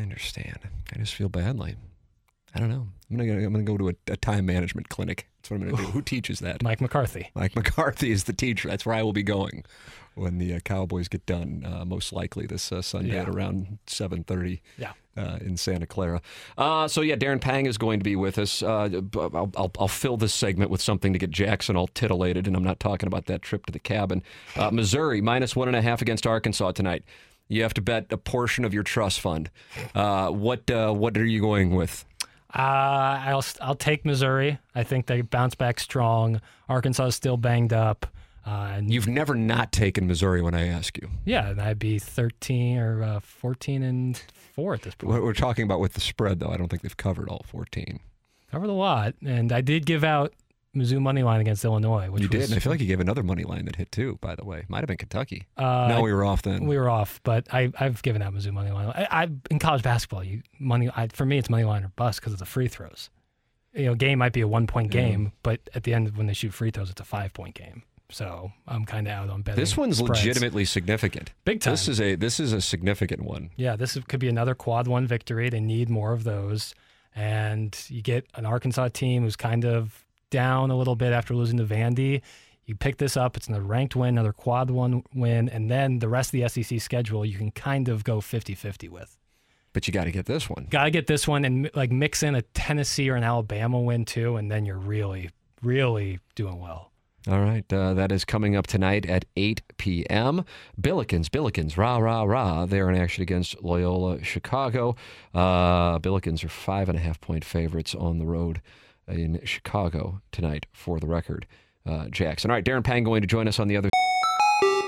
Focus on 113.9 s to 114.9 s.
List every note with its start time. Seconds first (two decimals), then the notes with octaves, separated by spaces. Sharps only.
113.93 F#5
114.23 E6
114.40 G#5
114.62 G4